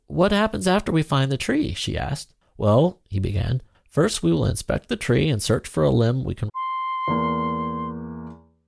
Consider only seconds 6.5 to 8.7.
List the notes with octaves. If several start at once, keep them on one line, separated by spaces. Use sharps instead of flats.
C6
E2 A#3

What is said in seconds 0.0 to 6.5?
what happens after we find the tree? she asked. Well, he began, first we will inspect the tree and search for a limb we can